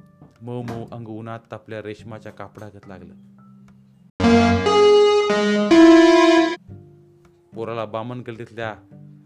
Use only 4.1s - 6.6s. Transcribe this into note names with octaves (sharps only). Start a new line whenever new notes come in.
F#2 A#3
G#4
G#3
E4 F4